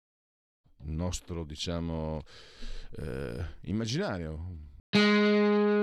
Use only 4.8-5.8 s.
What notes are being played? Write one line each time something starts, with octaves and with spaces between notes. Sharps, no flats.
G#3